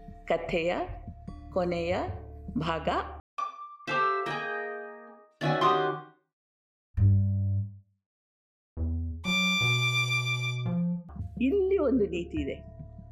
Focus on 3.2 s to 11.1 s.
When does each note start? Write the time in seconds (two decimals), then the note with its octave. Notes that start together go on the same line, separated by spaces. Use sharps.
3.38 D6
3.87 G4 A4 C5 E5 F5
4.26 A#3 G#4 D#5 G5
5.41 D#3 C#4 F#4 D5 E5 G#5
5.61 F#4 G4 C6 D6 D#6
6.97 G2
8.77 E2
9.25 F#3 D6
9.61 B2
10.66 F3